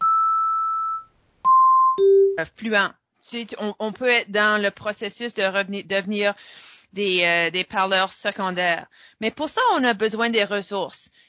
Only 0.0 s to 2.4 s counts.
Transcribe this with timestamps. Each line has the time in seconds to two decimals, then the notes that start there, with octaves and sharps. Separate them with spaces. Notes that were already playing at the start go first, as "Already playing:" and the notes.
0.01 E6
1.45 C6
1.98 G4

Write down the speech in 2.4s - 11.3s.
fluents. On, on, peut être dans le processus de revenir, devenir des, des parleurs secondaires. Mais pour ça, on a besoin des ressources.